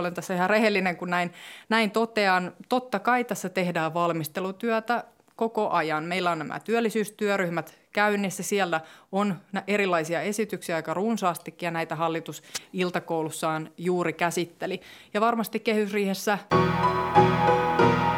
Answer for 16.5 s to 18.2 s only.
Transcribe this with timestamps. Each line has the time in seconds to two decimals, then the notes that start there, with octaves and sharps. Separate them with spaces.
16.51 E2 B2 F#3 C#6
16.83 B5
17.15 E2 B2 F#3 G#5
17.47 B4
17.79 E2 B2 F#3 A#4